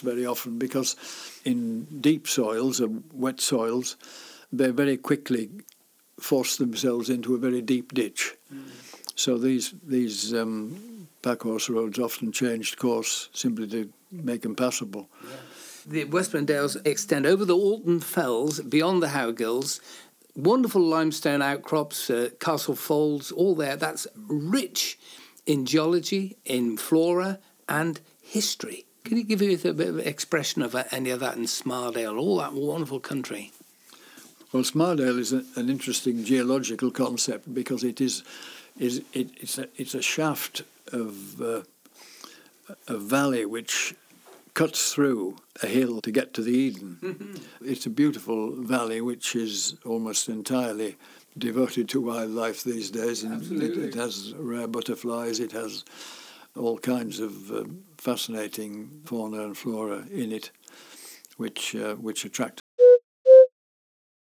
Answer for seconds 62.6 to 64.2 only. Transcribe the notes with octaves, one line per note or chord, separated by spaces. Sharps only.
B4
C5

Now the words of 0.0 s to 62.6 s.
very often because in deep soils or wet soils, they very quickly forced themselves into a very deep ditch. So these these um, pack horse roads often changed course simply to make them passable. The Westmorland Dales extend over the Orton Fells, beyond the Howgills. Wonderful limestone outcrops, uh, castle folds, all there. That's rich in geology, in flora, and history. Can you give us a bit of expression of any of that in Smardale, all that wonderful country? Well, Smardale is a, an interesting geological concept because it is is it, it's a it's a shaft of uh, a valley which cuts through a hill to get to the Eden. it's a beautiful valley which is almost entirely devoted to wildlife these days. And it, it has rare butterflies. It has all kinds of um, fascinating fauna and flora in it, which uh, which attract